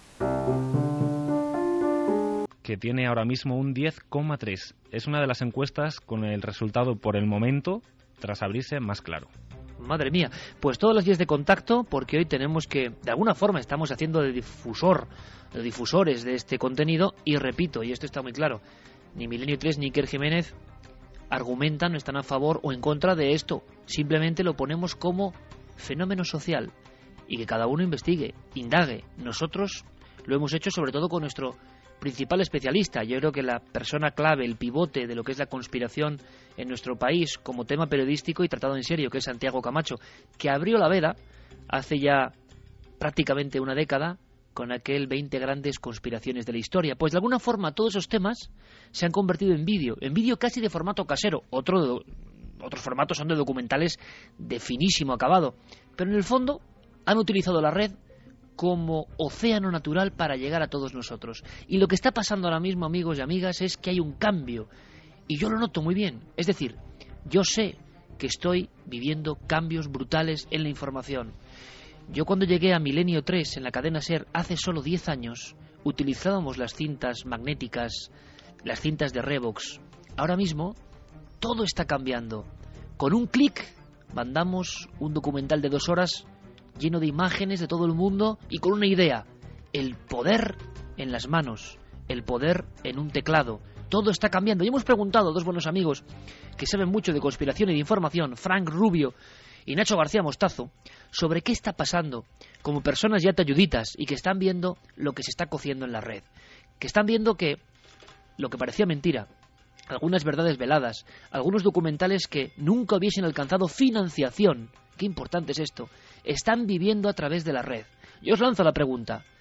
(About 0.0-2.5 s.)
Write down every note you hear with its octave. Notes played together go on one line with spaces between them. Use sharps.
C2
C3
D3
D3
D4
F4
D4
G#3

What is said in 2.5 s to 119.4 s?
que tiene ahora mismo un 10,3. Es una de las encuestas con el resultado por el momento, tras abrirse, más claro. Madre mía, pues todos los días de contacto, porque hoy tenemos que, de alguna forma, estamos haciendo de difusor, de difusores de este contenido, y repito, y esto está muy claro, ni Milenio 3 ni Iker Jiménez argumentan, no están a favor o en contra de esto, simplemente lo ponemos como fenómeno social, y que cada uno investigue, indague. Nosotros lo hemos hecho sobre todo con nuestro principal especialista. Yo creo que la persona clave, el pivote de lo que es la conspiración en nuestro país como tema periodístico y tratado en serio, que es Santiago Camacho, que abrió la veda hace ya prácticamente una década con aquel 20 grandes conspiraciones de la historia. Pues de alguna forma todos esos temas se han convertido en vídeo, en vídeo casi de formato casero. Otro, otros formatos son de documentales de finísimo acabado. Pero en el fondo han utilizado la red como océano natural para llegar a todos nosotros. Y lo que está pasando ahora mismo, amigos y amigas, es que hay un cambio. Y yo lo noto muy bien. Es decir, yo sé que estoy viviendo cambios brutales en la información. Yo cuando llegué a Milenio 3 en la cadena SER hace solo 10 años, utilizábamos las cintas magnéticas, las cintas de Revox. Ahora mismo, todo está cambiando. Con un clic mandamos un documental de dos horas lleno de imágenes de todo el mundo y con una idea, el poder en las manos, el poder en un teclado. Todo está cambiando. Y hemos preguntado a dos buenos amigos que saben mucho de conspiración y de información, Frank Rubio y Nacho García Mostazo, sobre qué está pasando como personas ya talluditas y que están viendo lo que se está cociendo en la red. Que están viendo que lo que parecía mentira, algunas verdades veladas, algunos documentales que nunca hubiesen alcanzado financiación, qué importante es esto, están viviendo a través de la red. Yo os lanzo la pregunta,